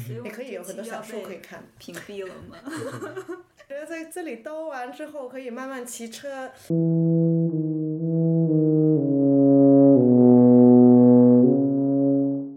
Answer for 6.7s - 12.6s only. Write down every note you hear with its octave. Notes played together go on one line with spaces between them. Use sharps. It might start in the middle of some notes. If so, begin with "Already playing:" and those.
Already playing: E3
D#3
E3
D#3
C#3
B2
C#3